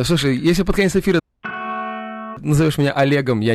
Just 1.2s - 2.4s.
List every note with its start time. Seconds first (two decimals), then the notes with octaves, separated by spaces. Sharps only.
1.45 A3 F#4 F#6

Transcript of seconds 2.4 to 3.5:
назовешь меня Олегом, я